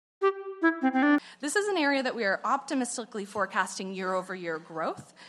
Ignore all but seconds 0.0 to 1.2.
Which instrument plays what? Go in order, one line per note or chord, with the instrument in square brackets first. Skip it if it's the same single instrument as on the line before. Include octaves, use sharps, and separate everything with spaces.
[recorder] G4
E4
C4
C4
D4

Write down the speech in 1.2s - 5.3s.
This is an area that we are optimistically forecasting year over year growth